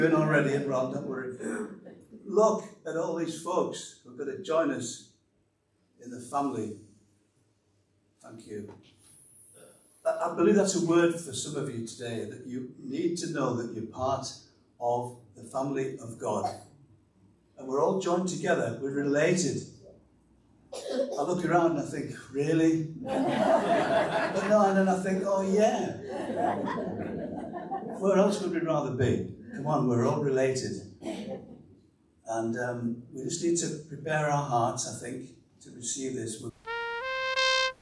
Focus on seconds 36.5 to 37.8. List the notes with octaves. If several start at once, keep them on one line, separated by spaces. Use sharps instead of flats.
A#4
C5
C5